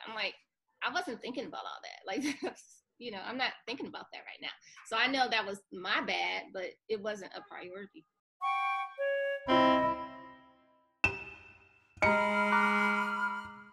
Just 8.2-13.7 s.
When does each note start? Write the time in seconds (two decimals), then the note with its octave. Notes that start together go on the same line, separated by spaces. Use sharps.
8.42 F#5 G5 C#6
8.98 C#5
9.48 C4 E4 D#5
11.04 E7
12.02 G#3 D#5 A#5 B5 F6 C#7
12.52 A#5 D6 F#6